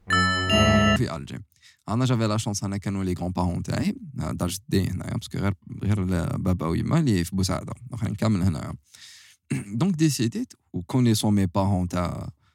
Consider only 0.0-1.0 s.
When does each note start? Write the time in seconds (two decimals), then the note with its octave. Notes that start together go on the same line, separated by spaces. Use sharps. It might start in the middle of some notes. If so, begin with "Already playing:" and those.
0.10 F#2 E6 A6
0.50 D2 G#2 E5 F7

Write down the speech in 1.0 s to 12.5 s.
fait Alger. Ah, Alors, j'avais la chance, hein, on a les grands-parents parce que Baba ou Yma, il est Boussada. On a دونك ديسيديت وكونيسون مي بارون تاع